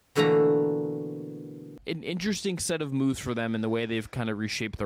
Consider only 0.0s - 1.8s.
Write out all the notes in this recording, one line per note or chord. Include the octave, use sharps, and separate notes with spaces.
B2 D3 E3 A3 A#3 A#5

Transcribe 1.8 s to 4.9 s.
an interesting set of moves for them in the way they've kind of reshaped the